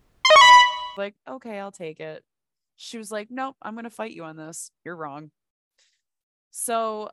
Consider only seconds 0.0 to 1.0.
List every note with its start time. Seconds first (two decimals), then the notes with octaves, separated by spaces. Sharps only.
0.25 C6
0.30 D#5
0.36 C#6
0.41 B5